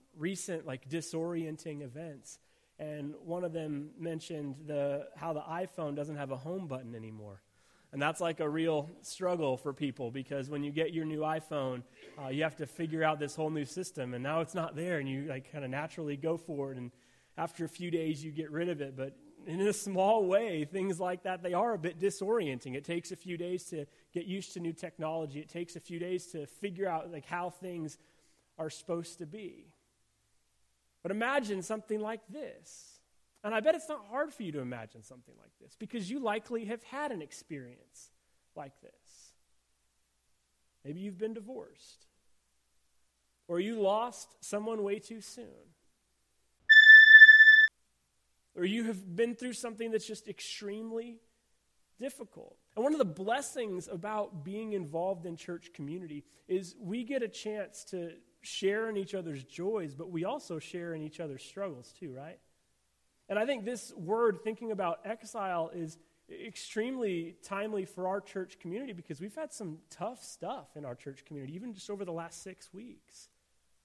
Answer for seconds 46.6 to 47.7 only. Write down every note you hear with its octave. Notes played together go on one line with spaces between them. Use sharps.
A6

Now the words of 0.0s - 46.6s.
recent like disorienting events, and one of them mentioned the how the iPhone doesn't have a home button anymore. And that's like a real struggle for people because when you get your new iPhone, uh, you have to figure out this whole new system, and now it's not there, and you like kind of naturally go for it, and after a few days you get rid of it. But in a small way, things like that they are a bit disorienting. It takes a few days to get used to new technology. It takes a few days to figure out like how things are supposed to be. But imagine something like this And I bet it's not hard for you to imagine something like this because you likely have had an experience like this. Maybe you've been divorced, or you lost someone way too soon,